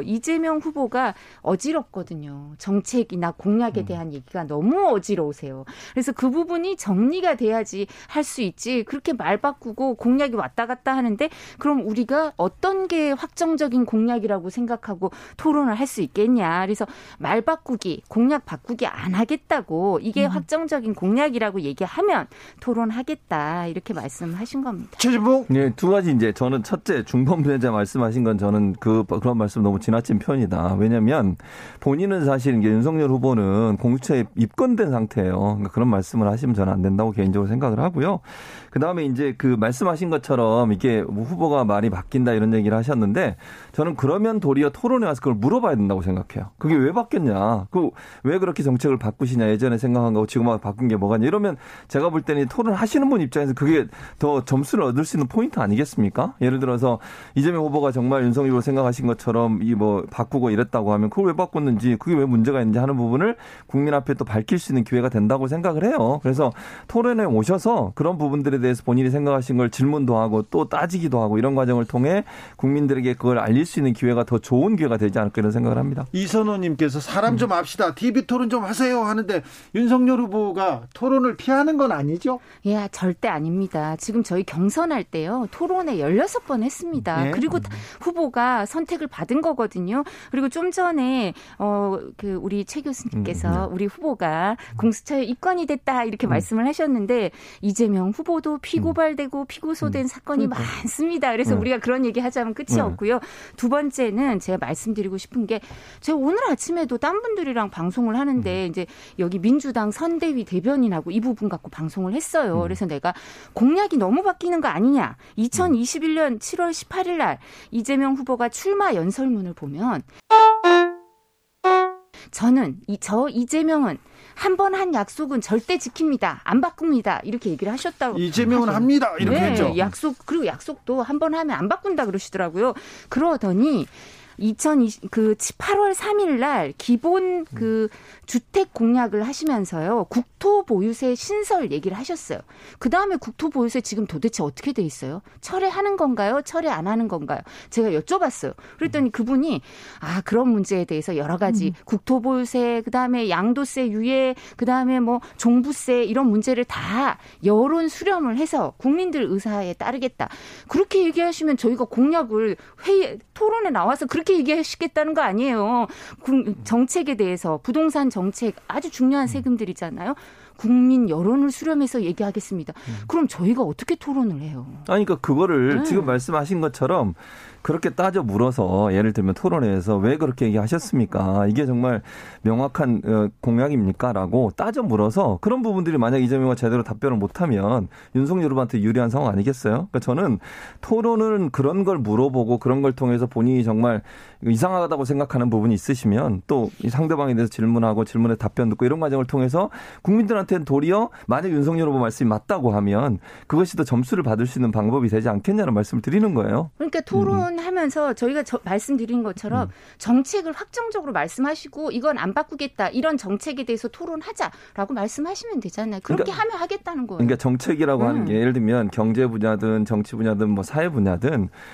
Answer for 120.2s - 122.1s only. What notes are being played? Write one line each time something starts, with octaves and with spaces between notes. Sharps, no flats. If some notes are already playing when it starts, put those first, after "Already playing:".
A4
F4
F#4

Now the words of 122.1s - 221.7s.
저는 이, 저 이재명은 한 번한 약속은 절대 지킵니다. 안 바꿉니다. 이렇게 얘기를 하셨다고. 이재명은 하죠. 합니다. 이렇게 네, 했죠. 약속 그리고 약속도 한 번 하면 안 바꾼다 그러시더라고요. 그러더니 2020, 그 8월 3일 날 기본 그 주택 공약을 하시면서요. 국토 보유세 신설 얘기를 하셨어요. 그 다음에 국토 보유세 지금 도대체 어떻게 돼 있어요? 철회하는 건가요? 철회 안 하는 건가요? 제가 여쭤봤어요. 그랬더니 그분이 아 그런 문제에 대해서 여러 가지 음. 국토 보유세, 그 다음에 양도세 유예, 그 다음에 뭐 종부세 이런 문제를 다 여론 수렴을 해서 국민들 의사에 따르겠다. 그렇게 얘기하시면 저희가 공약을 회의 토론에 나와서 그렇게 얘기하시겠다는 거 아니에요. 정책에 대해서 부동산 정책 아주 중요한 세금들이잖아요. 국민 여론을 수렴해서 얘기하겠습니다. 음. 그럼 저희가 어떻게 토론을 해요? 아니, 그러니까 그거를 네. 지금 말씀하신 것처럼 그렇게 따져 물어서 예를 들면 토론회에서 왜 그렇게 얘기하셨습니까? 이게 정말 명확한 어, 공약입니까?라고 따져 물어서 그런 부분들이 만약 이재명가 제대로 답변을 못하면 윤석열 후보한테 유리한 상황 아니겠어요? 그러니까 저는 토론은 그런 걸 물어보고 그런 걸 통해서 본인이 정말 이상하다고 생각하는 부분이 있으시면 또 상대방에 대해서 질문하고 질문에 답변 듣고 이런 과정을 통해서 국민들한테는 도리어 만약 윤석열 후보 말씀이 맞다고 하면 그것이 더 점수를 받을 수 있는 방법이 되지 않겠냐는 말씀을 드리는 거예요. 그러니까 토론 음. 하면서 저희가 저, 말씀드린 것처럼 음. 정책을 확정적으로 말씀하시고 이건 안 바꾸겠다 이런 정책에 대해서 토론하자라고 말씀하시면 되잖아요. 그렇게 그러니까, 하면 하겠다는 거예요. 그러니까 정책이라고 음. 하는 게 예를 들면 경제 분야든 정치 분야든 뭐 사회 분야든